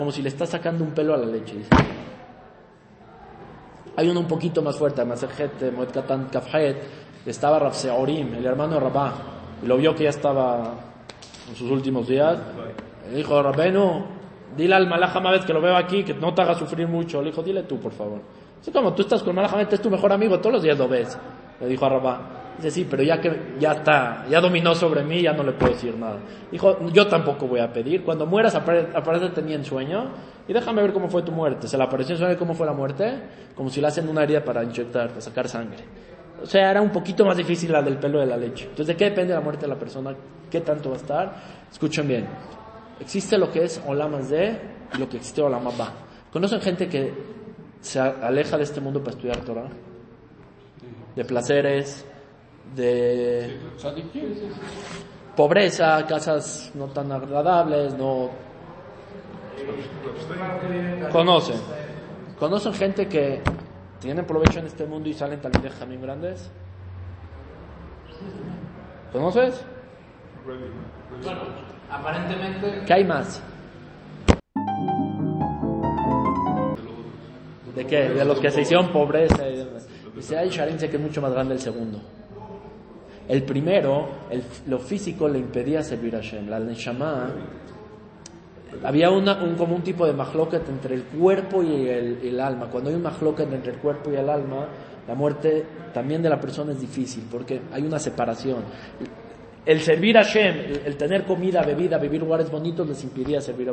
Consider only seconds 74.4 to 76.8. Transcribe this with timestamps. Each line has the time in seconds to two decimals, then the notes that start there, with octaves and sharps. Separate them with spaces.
74.56 G#2 A5
74.67 G5
74.78 D#3 F#3
74.88 G5
74.99 G#2
75.19 D#3 F#3
75.40 D2 G#5
75.61 C3 E3 A3 C4
75.83 D2 A#5
75.97 A5
76.04 C3 E3 A3 C4
76.11 B5
76.25 F#2 C6
76.35 B5
76.46 D#3 G#3 C#4 F#5
76.57 C5